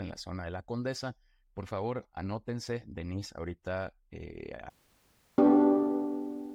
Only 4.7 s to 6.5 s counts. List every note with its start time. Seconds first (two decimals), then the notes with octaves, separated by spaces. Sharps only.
5.38 B3 D4 G4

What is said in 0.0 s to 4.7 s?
en la zona de la Condesa. Por favor, anótense. Denise ahorita eh,